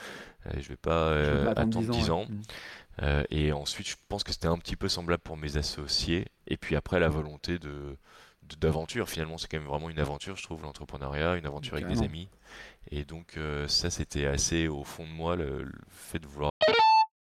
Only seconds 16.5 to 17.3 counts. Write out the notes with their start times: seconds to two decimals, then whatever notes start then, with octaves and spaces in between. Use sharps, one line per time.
16.62 D#5
16.68 A4
16.73 A#4
16.79 A5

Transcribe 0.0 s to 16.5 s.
Euh, je vais pas Je euh, pas attendre 10 ans. ouais. Euh, et ensuite, je pense que c'était un petit peu semblable pour mes associés. Et puis après, la volonté de d'aventure. Finalement, c'est quand même vraiment une aventure, je trouve, l'entrepreneuriat, une aventure avec des amis. Et donc, euh, ça, c'était assez au fond de moi, le, le fait de vouloir